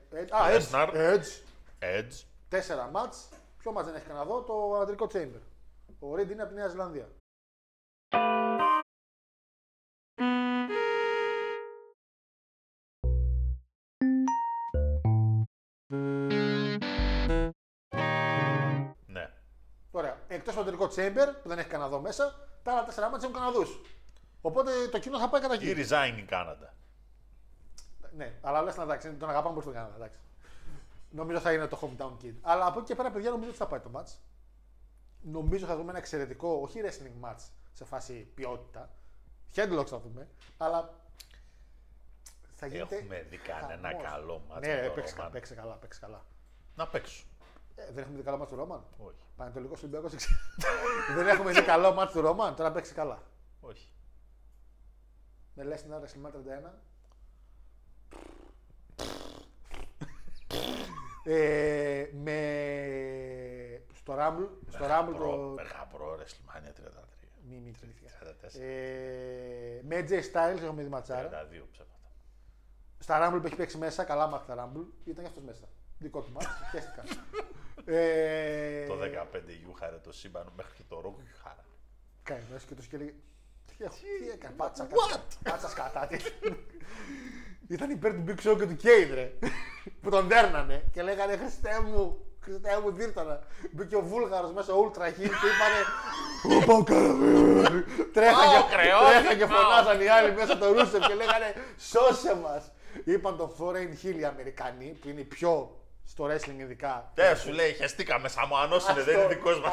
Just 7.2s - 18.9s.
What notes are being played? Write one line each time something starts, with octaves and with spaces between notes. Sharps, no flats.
A3 G4 B4 D5 F5
D#4 D5 C6
B3
G#4 A#4
B1
C4
A#5
D2
A2
C#3
G#3
B3 D4
G1
D1 E3
A#2 D#3 D#4 G4 C#5
C#3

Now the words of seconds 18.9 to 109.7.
Ναι. Ωραία. Εκτός από το ανατολικό Chamber που δεν έχει Καναδό μέσα, τα άλλα τέσσερα μάτς έχουν Καναδούς. Οπότε το κοινό θα πάει κατά Ή εκεί. resign η Κάναντα. Ναι, αλλά λες να εντάξει, τον αγαπάμε πολύ στον Καναδά. Εντάξει. Νομίζω θα είναι το hometown kid. Αλλά από εκεί και πέρα, παιδιά, νομίζω ότι θα πάει το match. Νομίζω θα δούμε ένα εξαιρετικό, όχι wrestling match σε φάση ποιότητα. Headlocks θα δούμε, αλλά θα γίνεται. Έχουμε δει κανένα χαμός. καλό match Ναι, με ρε, τον παίξε, Roman. παίξε καλά, παίξε καλά. Να παίξουν. Ε, δεν έχουμε δει καλό match του Ρόμαν. Όχι. Πανετολικός Ολυμπιακός Δεν έχουμε δει καλό match του Ρόμαν, τώρα παίξει καλά. Όχι. Με λες την ώρα WrestleMania 31. ε, με... Στο Rumble, στο Rumble το... Μεγαπρό WrestleMania 33. Μη, μη τρεληθήκα. 34. Ε, με AJ Styles έχουμε δει ματσάρα. 32 ψέματα. Στα Rumble που έχει παίξει μέσα, καλά μάθει τα Rumble, ήταν και αυτός μέσα. Δικό του μάτς, χαίστηκα. ε, Το 15 γιούχαρε το σύμπαν μέχρι και το ρόκο γιούχάρα. Κάνει μέσα και το και λέει. Τι, έχω- τι έκανε, πάτσα κατά. Πάτσα σκατά. τι. Ήταν υπέρ του Big Show και του Kane, ρε. που τον δέρνανε και λέγανε Χριστέ μου, Χριστέ μου, δίρτανα. Μπήκε ο Βούλγαρος μέσα, ο Ultra Heel και είπανε «Ω, πάω καλά». Τρέχανε τρέχανε και φωνάζαν οι άλλοι μέσα το Ρούσεφ και λέγανε Σώσε μας. Είπαν το Foreign Hill οι Αμερικανοί, που είναι οι πιο στο wrestling ειδικά. Δεν σου λέει, χεστήκαμε, Σαμουανό είναι, δεν είναι δικός μας.